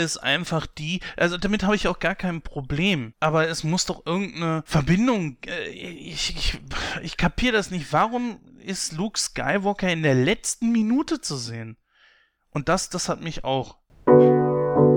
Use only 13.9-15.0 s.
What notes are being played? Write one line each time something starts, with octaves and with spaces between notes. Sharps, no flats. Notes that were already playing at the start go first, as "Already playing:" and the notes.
D3 B3 F#4 B4
D3 B3 F#4 B4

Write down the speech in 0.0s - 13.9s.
ist einfach die, also damit habe ich auch gar kein Problem. Aber es muss doch irgendeine Verbindung. Äh, ich, ich, ich kapiere das nicht. Warum ist Luke Skywalker in der letzten Minute zu sehen? Und das, das hat mich auch